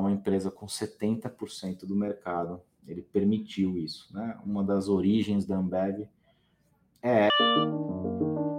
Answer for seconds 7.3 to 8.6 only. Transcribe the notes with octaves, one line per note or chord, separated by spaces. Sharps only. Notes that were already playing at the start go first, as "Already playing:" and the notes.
Already playing: D5
A#3
D#3
D4
F#2
A#3
D#3
D4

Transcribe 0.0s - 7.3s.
uma empresa com 70% do mercado. Ele permitiu isso. Né? Uma das origens da Ambev é